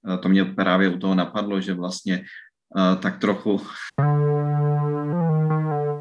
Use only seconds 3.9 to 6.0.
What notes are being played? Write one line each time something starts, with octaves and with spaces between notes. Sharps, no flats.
C#3
D3
F3
E3
D#3
D#3
D3